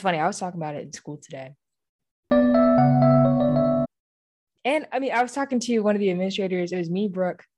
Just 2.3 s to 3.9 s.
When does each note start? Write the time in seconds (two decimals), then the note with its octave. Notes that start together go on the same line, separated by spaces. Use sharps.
2.31 B3 D5
2.54 B3 E5
2.78 C#3 F#5
3.01 B3 E5
3.25 D3 C#5
3.40 D5
3.49 D3
3.56 E5